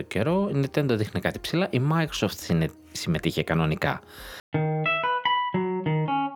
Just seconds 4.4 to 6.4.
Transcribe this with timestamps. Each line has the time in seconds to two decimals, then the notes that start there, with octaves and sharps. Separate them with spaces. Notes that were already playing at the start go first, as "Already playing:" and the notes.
4.54 D#3
4.86 E5
5.04 B4
5.25 B5
5.54 F#3
5.86 D#3
6.08 C#4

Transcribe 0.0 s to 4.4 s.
καιρό. Η Nintendo δείχνει κάτι ψηλά. Η Microsoft συμμετείχε κανονικά.